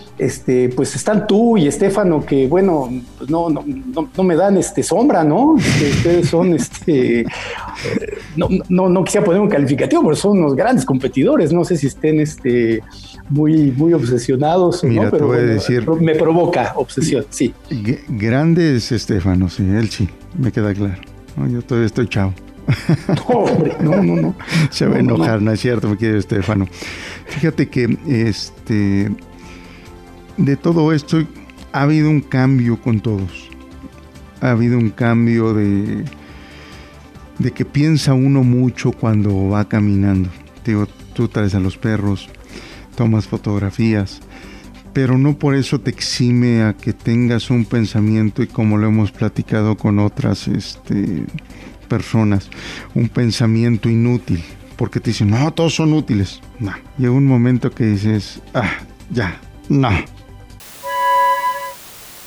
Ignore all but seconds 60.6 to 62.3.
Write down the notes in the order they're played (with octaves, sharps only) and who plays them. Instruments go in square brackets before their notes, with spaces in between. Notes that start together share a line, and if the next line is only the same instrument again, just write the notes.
[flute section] C#5 B5